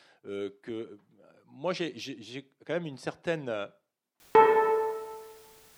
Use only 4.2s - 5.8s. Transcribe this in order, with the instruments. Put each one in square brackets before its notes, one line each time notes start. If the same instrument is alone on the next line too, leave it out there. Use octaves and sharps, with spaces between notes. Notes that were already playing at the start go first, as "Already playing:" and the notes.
[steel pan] A4